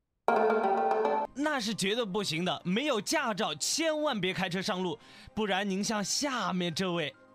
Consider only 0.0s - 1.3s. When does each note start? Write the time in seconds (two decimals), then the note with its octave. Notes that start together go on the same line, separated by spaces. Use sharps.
0.28 A#3
0.36 A3
0.50 A#3
0.63 G3
0.77 A3
0.91 A3
1.05 D4